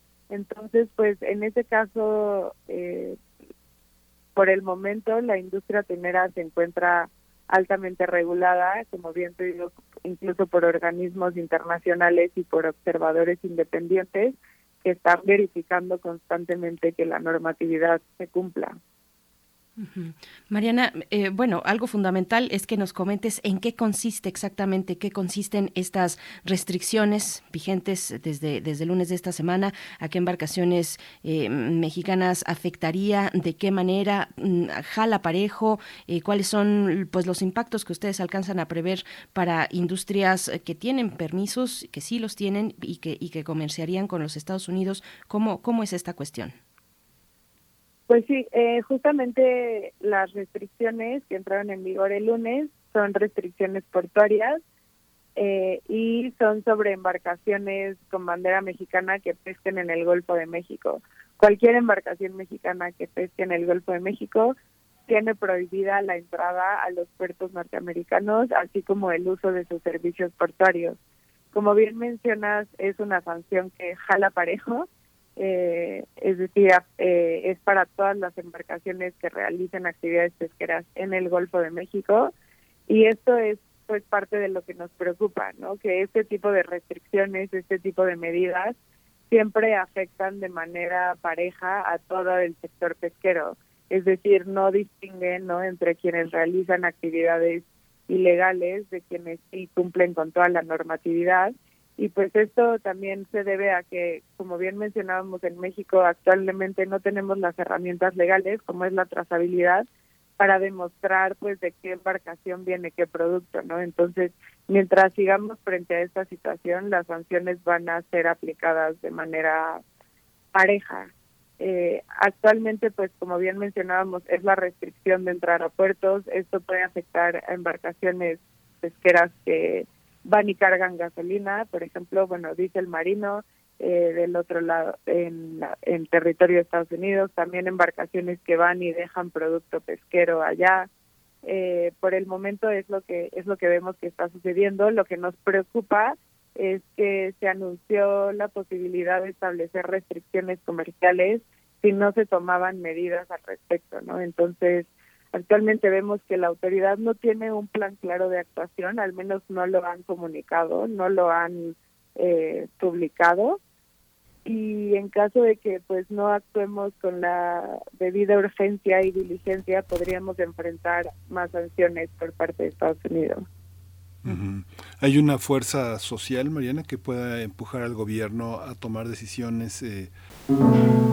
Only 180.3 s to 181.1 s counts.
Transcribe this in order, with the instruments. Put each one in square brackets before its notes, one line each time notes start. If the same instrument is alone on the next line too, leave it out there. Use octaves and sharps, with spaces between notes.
[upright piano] C#3
[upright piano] B2 [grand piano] A3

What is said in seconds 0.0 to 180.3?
entonces, pues en ese caso, eh, por el momento la industria tenera se encuentra altamente regulada, como bien te digo, incluso por organismos internacionales y por observadores independientes que están verificando constantemente que la normatividad se cumpla. Mariana, eh, bueno, algo fundamental es que nos comentes en qué consiste exactamente, qué consisten estas restricciones vigentes desde, desde el lunes de esta semana, a qué embarcaciones eh, mexicanas afectaría, de qué manera, mm, jala parejo, eh, cuáles son pues los impactos que ustedes alcanzan a prever para industrias que tienen permisos, que sí los tienen y que, y que comerciarían con los Estados Unidos. ¿Cómo, cómo es esta cuestión? Pues sí, eh, justamente las restricciones que entraron en vigor el lunes son restricciones portuarias eh, y son sobre embarcaciones con bandera mexicana que pesquen en el Golfo de México. Cualquier embarcación mexicana que pesque en el Golfo de México tiene prohibida la entrada a los puertos norteamericanos, así como el uso de sus servicios portuarios. Como bien mencionas, es una sanción que jala parejo eh, es decir, eh, es para todas las embarcaciones que realicen actividades pesqueras en el Golfo de México y esto es pues parte de lo que nos preocupa, ¿no? Que este tipo de restricciones, este tipo de medidas siempre afectan de manera pareja a todo el sector pesquero, es decir, no distinguen, ¿no? entre quienes realizan actividades ilegales de quienes sí cumplen con toda la normatividad y pues esto también se debe a que, como bien mencionábamos en México, actualmente no tenemos las herramientas legales, como es la trazabilidad, para demostrar pues de qué embarcación viene qué producto, ¿no? Entonces, mientras sigamos frente a esta situación, las sanciones van a ser aplicadas de manera pareja. Eh, actualmente, pues como bien mencionábamos, es la restricción de entrar a puertos. Esto puede afectar a embarcaciones pesqueras que van y cargan gasolina, por ejemplo, bueno, diésel marino, eh, del otro lado, en, en territorio de Estados Unidos, también embarcaciones que van y dejan producto pesquero allá. Eh, por el momento es lo que es lo que vemos que está sucediendo. Lo que nos preocupa es que se anunció la posibilidad de establecer restricciones comerciales si no se tomaban medidas al respecto, ¿no? Entonces, Actualmente vemos que la autoridad no tiene un plan claro de actuación, al menos no lo han comunicado, no lo han eh, publicado y en caso de que pues no actuemos con la debida urgencia y diligencia podríamos enfrentar más sanciones por parte de Estados Unidos. ¿Hay una fuerza social, Mariana, que pueda empujar al gobierno a tomar decisiones eh,